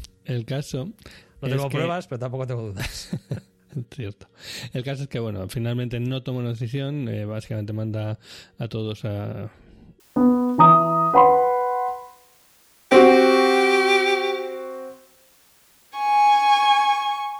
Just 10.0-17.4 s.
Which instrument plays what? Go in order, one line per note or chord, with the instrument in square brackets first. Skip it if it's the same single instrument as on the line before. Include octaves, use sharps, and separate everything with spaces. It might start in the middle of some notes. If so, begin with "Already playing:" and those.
[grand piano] B3
E3 A#5 D#6
B4 F#5 B5 C6
[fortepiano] C4 F#4 [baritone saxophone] G4
[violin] G#5 C#6